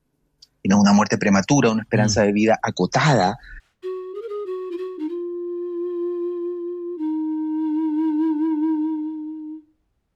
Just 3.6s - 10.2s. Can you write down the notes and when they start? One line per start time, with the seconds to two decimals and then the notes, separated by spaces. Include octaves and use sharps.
3.83 F#4
4.15 G#4
4.22 A#4
4.29 G#4
4.46 F#4
4.71 F4
4.78 F#4
4.99 D#4
5.09 F4
6.98 D#4